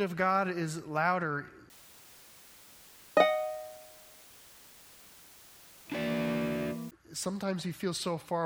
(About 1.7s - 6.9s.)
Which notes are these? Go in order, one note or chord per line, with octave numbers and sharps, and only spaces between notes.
D#5 F#5
E3 A#3 D4 F#4 D5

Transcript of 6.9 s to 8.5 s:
sometimes he feels so far